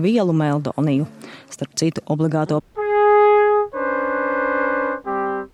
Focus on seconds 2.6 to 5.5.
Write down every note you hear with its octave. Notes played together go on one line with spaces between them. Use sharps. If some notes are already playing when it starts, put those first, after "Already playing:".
G#4
C#4 D4 B4 C5
G3 C4 G4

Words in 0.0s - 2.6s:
vielu meldoniju. Starp citu, obligāto